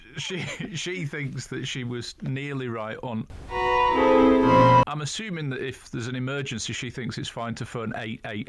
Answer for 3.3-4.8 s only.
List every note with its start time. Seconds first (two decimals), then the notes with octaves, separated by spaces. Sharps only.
3.51 F#4 B4 A#5
3.92 C4 E4 G#4 A4 C5
4.42 B2 F3 A#3 C#4 C5 B5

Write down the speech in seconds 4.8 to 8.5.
I'm assuming that if there's an emergency, she thinks it's fine to phone eight eight